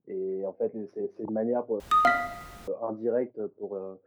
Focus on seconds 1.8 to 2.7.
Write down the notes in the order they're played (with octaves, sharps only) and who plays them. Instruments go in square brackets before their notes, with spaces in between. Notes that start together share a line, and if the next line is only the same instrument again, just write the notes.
[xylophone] D#6
[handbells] F5 B6 [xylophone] F6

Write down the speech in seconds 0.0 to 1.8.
Et en fait, c'est une manière